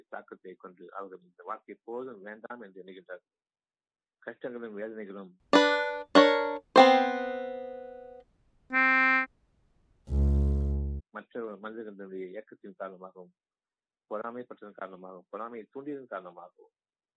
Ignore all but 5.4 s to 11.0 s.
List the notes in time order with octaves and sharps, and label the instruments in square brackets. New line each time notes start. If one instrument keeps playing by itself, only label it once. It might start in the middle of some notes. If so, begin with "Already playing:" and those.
[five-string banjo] D4 B4
D4 A#4 C#5
B3 C4 C5
[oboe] C4
[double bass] C#2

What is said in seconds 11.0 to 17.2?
மற்ற மனிதர்களுடைய இயக்கத்தின் காரணமாகவும் பொறாமைப்பட்டதன் காரணமாகவும் பொறாமையை தூண்டியதன் காரணமாகவும்